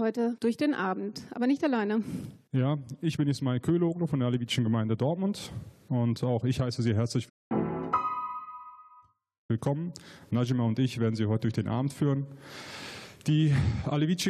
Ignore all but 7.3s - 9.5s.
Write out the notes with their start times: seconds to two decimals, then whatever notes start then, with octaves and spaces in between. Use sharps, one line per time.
7.51 C2 F#2 E3 A3
7.93 B5 C6 D#6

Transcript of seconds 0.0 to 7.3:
heute durch den Abend, aber nicht alleine. Ja, ich bin Ismail Köhloglu von der Alevitischen Gemeinde Dortmund. Und auch ich heiße Sie herzlich